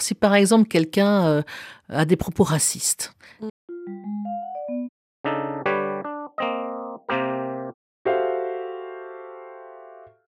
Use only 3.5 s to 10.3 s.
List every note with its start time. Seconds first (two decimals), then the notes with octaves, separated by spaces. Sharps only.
3.69 F4
3.87 G3
4.04 G#3
4.25 F5
4.42 F#5
4.55 D5
4.68 B3
5.24 C#3 D4 D#4 A4
5.66 D3 G3 G4 B4 C#5
6.04 D4
6.38 A#3 C4 D#5
7.09 C3 A#3 C4 G4 A#4
8.05 F#4 G4 A4 C5 E5 F5